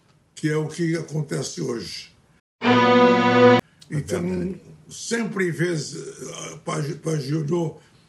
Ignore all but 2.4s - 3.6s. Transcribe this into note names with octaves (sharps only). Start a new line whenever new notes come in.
A#2 F#3 B3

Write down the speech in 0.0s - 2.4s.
que é o que acontece hoje.